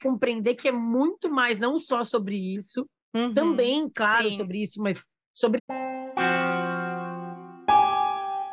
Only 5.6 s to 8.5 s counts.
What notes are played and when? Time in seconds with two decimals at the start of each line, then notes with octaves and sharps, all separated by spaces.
5.69 C4
6.17 F3 C4 F#4
7.68 G4 G#5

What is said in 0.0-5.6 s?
compreender que é muito mais, não só sobre isso, uhum, também, claro, sim. sobre isso, mas sobre